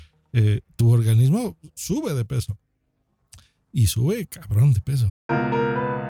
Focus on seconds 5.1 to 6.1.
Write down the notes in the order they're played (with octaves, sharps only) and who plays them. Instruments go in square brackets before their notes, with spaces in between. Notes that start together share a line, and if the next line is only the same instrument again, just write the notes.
[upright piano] C#2 B2 A#3 A#4
A#4
B4